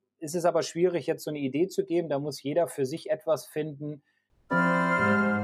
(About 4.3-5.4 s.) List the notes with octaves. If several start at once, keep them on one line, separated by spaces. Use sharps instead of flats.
F3 C4 E4 C5 D5 F6
G#2 G3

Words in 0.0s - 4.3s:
ist es aber schwierig, jetzt so eine Idee zu geben. Da muss jeder für sich etwas finden.